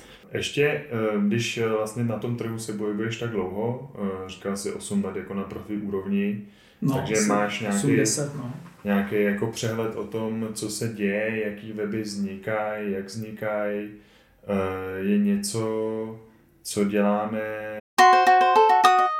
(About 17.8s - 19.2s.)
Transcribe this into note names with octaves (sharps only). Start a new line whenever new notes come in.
F#4 C6
C5
F#4
C5
A4
F#4
F#4 D#6
D#5